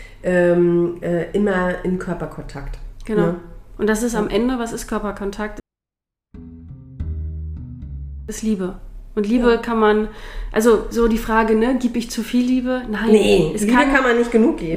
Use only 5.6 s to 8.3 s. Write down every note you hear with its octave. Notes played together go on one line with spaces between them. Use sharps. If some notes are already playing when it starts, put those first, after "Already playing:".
E2
C3
D#2
B2
C#2